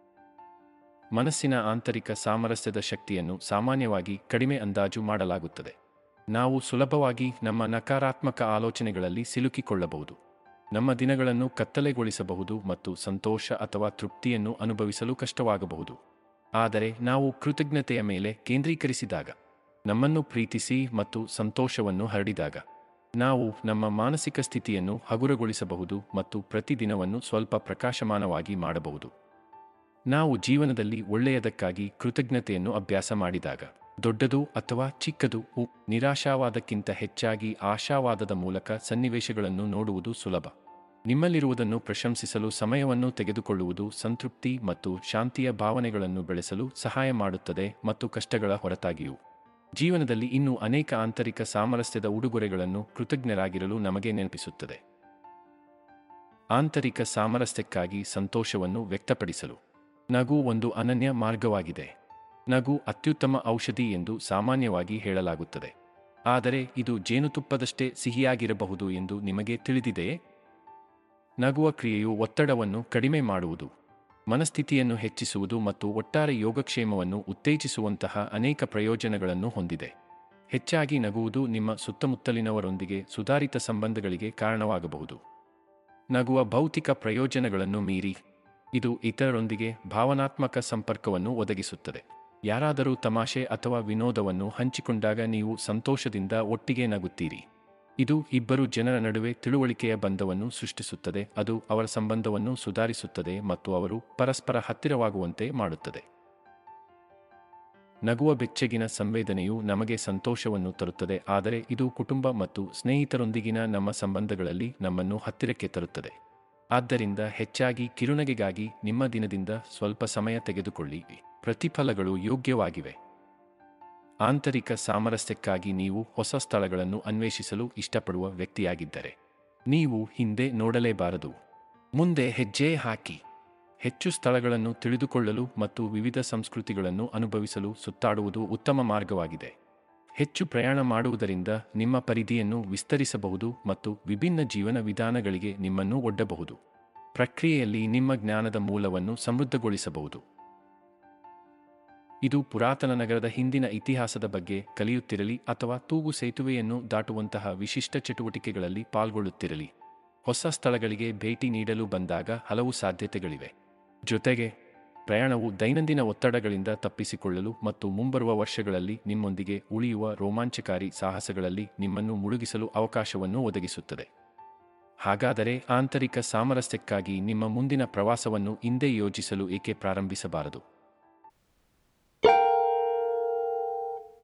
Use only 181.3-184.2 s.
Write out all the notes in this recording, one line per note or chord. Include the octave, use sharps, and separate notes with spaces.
A4 A#4 F5 G5